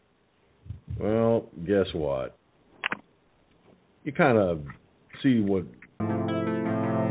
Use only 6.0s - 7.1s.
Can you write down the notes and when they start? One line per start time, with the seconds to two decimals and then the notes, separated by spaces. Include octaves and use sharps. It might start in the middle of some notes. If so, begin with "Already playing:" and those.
Already playing: G#2 F3 A3 E4
6.09 C3
6.28 E4
6.46 A3
6.65 A2 F3
6.83 C3